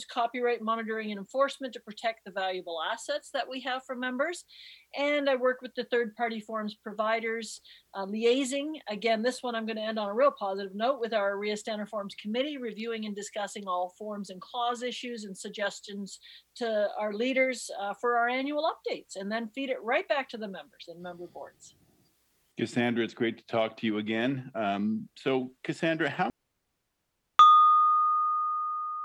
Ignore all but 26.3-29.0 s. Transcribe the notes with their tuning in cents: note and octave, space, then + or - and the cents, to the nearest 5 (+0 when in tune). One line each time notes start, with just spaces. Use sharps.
D#6 -20